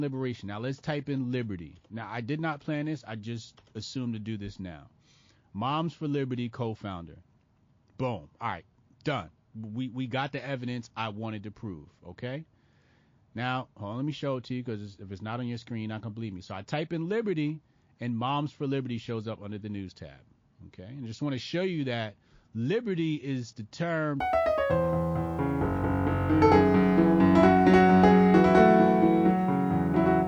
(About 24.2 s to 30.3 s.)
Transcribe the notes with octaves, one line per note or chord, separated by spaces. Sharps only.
F#5
E5
D#5
C#5
E2 C5
E2
E2
C#3
F#1
F#1
F#1
D#3
A4
F#2 G#4
F#2
E3
F#2
E4
F#2 F#4
F#3
F#4
F#2
G#4
F#2
E3 F#4
E4
A3 F#4
E3
E3
F#3
C#3
E2
F#3 E4
F#4